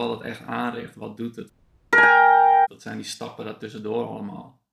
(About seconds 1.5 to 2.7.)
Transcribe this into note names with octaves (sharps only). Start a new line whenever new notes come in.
A#4
G#5
G5